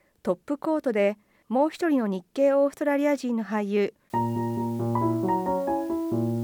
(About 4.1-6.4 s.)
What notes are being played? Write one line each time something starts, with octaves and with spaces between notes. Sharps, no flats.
A#2 A#5
A#2
A#2
A#2
B5
E4
F#3
A#5
C#4 A#5
E4 G#5
E4
A#2